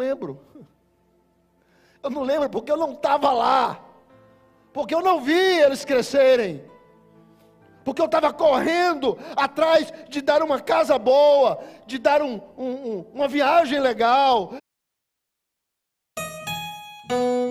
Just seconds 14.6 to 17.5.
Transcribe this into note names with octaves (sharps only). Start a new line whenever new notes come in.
D#5
G#5
B3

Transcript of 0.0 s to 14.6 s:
lembro. Eu não lembro porque eu não estava lá, porque eu não vi eles crescerem porque eu estava correndo atrás de dar uma casa boa, de dar um, um, uma viagem legal,